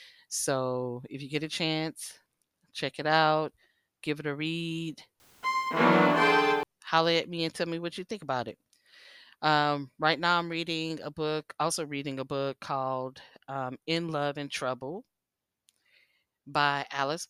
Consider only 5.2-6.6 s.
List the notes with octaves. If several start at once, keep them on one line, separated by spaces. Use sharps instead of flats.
C6
D#3 E3 F#3 A#3 B3 D4
D3 G#4 G5 A5 C6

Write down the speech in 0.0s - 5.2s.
So if you get a chance, check it out, give it a read,